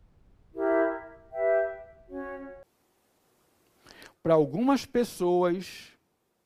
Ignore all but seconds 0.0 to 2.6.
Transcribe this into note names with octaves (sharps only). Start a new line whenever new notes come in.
E4 G4 A#4
G4 B4 E5 G5
C#4 F#4 C#5